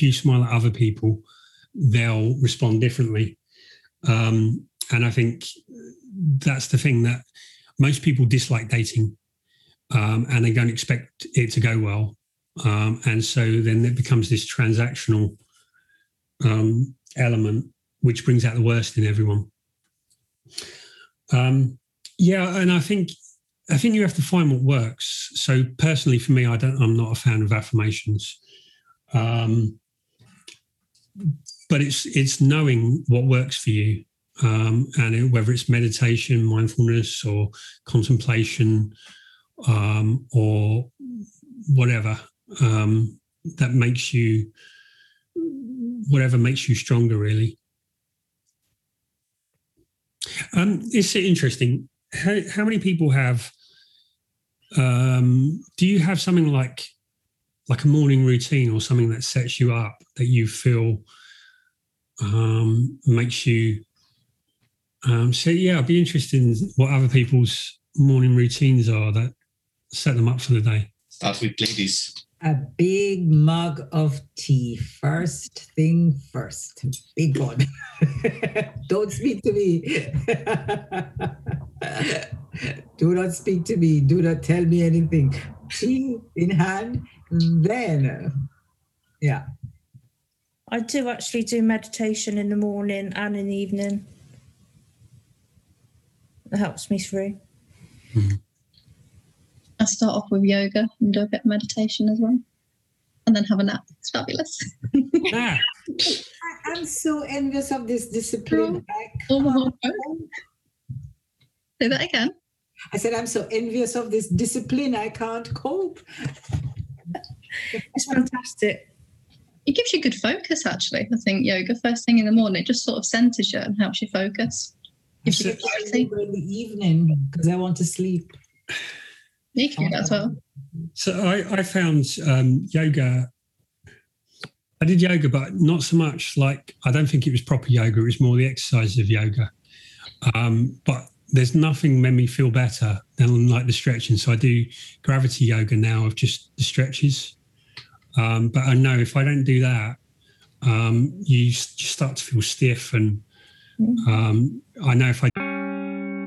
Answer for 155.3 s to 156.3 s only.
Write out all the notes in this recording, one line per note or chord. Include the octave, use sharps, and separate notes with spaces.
G3 C#4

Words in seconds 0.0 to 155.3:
you smile at other people, they'll respond differently. Um, and I think that's the thing that most people dislike dating um, and they don't expect it to go well. Um, and so then it becomes this transactional um, element, which brings out the worst in everyone. Um, yeah, and I think I think you have to find what works. So personally, for me, I don't. I'm not a fan of affirmations, um, but it's it's knowing what works for you, um, and it, whether it's meditation, mindfulness, or contemplation, um, or whatever um, that makes you whatever makes you stronger, really. Um, it's interesting. How, how many people have? Um, do you have something like like a morning routine or something that sets you up that you feel um, makes you? Um, so yeah, I'd be interested in what other people's morning routines are that set them up for the day. Start with ladies. A big mug of tea. First thing first. Big one. Don't speak to me. Do not speak to me. Do not tell me anything. Tea in hand. Then, yeah. I do actually do meditation in the morning and in the evening. It helps me through. Mm-hmm. I start off with yoga and do a bit of meditation as well. And then have a nap. It's fabulous. Ah, I- I'm so envious of this discipline. I Oh can't Say that again. I said, I'm so envious of this discipline. I can't cope. It's fantastic. It gives you good focus, actually. I think yoga first thing in the morning it just sort of centers you and helps you focus. Gives you good clarity. in the evening because I want to sleep. You can do that as well. So I, I found um, yoga. I did yoga, but not so much like I don't think it was proper yoga. It was more the exercise of yoga. Um, but there's nothing made me feel better than like the stretching. So I do gravity yoga now of just the stretches. Um, but I know if I don't do that, um, you just start to feel stiff. And um, I know if I